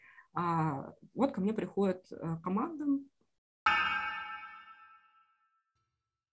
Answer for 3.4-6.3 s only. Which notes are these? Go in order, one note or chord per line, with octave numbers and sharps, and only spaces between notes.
E6 G6 A6 C#7 D#7 F7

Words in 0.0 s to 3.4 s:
А, вот ко мне приходит э, команда